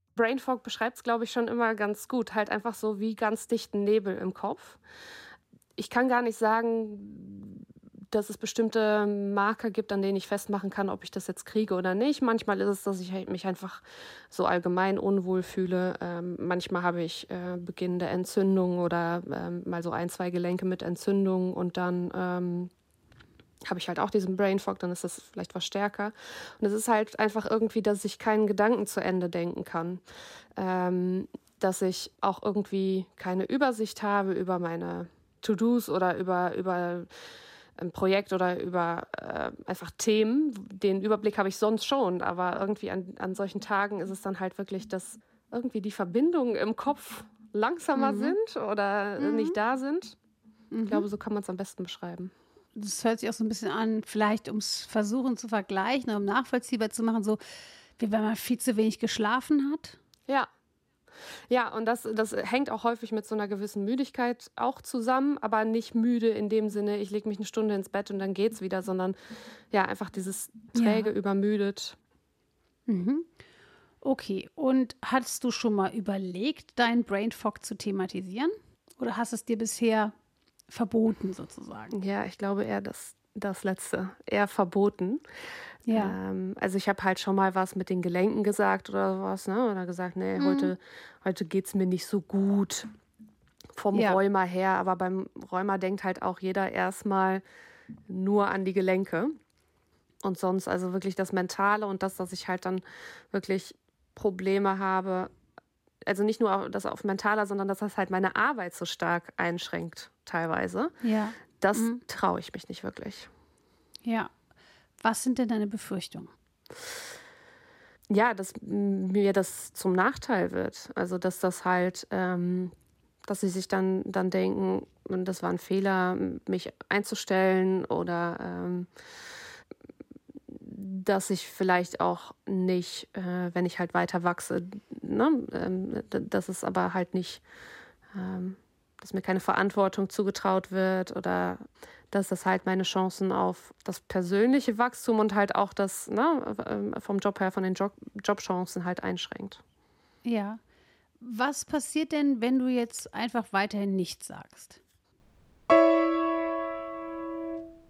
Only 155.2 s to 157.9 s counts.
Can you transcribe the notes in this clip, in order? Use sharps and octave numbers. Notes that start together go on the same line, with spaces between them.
E4 C#5 D5 E5 C#6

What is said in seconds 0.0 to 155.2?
Brain Fog beschreibt es, glaube ich, schon immer ganz gut. Halt einfach so wie ganz dichten Nebel im Kopf. Ich kann gar nicht sagen, dass es bestimmte Marker gibt, an denen ich festmachen kann, ob ich das jetzt kriege oder nicht. Manchmal ist es, dass ich mich einfach so allgemein unwohl fühle. Ähm, manchmal habe ich äh, beginnende Entzündungen oder ähm, mal so ein, zwei Gelenke mit Entzündung und dann ähm, habe ich halt auch diesen Brain Fog, dann ist das vielleicht was stärker. Und es ist halt einfach irgendwie, dass ich keinen Gedanken zu Ende denken kann. Ähm, dass ich auch irgendwie keine Übersicht habe über meine To-Dos oder über, über Projekt oder über äh, einfach Themen. Den Überblick habe ich sonst schon, aber irgendwie an, an solchen Tagen ist es dann halt wirklich, dass irgendwie die Verbindungen im Kopf langsamer mhm. sind oder mhm. nicht da sind. Mhm. Ich glaube, so kann man es am besten beschreiben. Das hört sich auch so ein bisschen an, vielleicht um es versuchen zu vergleichen, um nachvollziehbar zu machen, so wie wenn man viel zu wenig geschlafen hat. Ja, ja, und das, das hängt auch häufig mit so einer gewissen Müdigkeit auch zusammen, aber nicht müde in dem Sinne, ich lege mich eine Stunde ins Bett und dann geht's wieder, sondern ja, einfach dieses träge, ja. übermüdet. Mhm. Okay, und hattest du schon mal überlegt, deinen Brain Fog zu thematisieren? Oder hast es dir bisher verboten sozusagen? Ja, ich glaube eher das, das letzte, eher verboten. Ja. Ähm, also ich habe halt schon mal was mit den Gelenken gesagt oder sowas, ne? Oder gesagt, nee, mhm. heute, heute geht's mir nicht so gut vom ja. Rheuma her. Aber beim Rheuma denkt halt auch jeder erstmal nur an die Gelenke. Und sonst also wirklich das Mentale und das, dass ich halt dann wirklich Probleme habe. Also nicht nur das auf mentaler, sondern dass das halt meine Arbeit so stark einschränkt, teilweise. Ja. Das mhm. traue ich mich nicht wirklich. Ja. Was sind denn deine Befürchtungen? Ja, dass mir das zum Nachteil wird. Also, dass das halt, ähm, dass sie sich dann, dann denken, das war ein Fehler, mich einzustellen oder ähm, dass ich vielleicht auch nicht, äh, wenn ich halt weiter wachse, ne, ähm, dass es aber halt nicht ähm, dass mir keine Verantwortung zugetraut wird oder dass das halt meine Chancen auf das persönliche Wachstum und halt auch das ne, ähm, vom Job her, von den Job Jobchancen halt einschränkt. Ja. Was passiert denn, wenn du jetzt einfach weiterhin nichts sagst?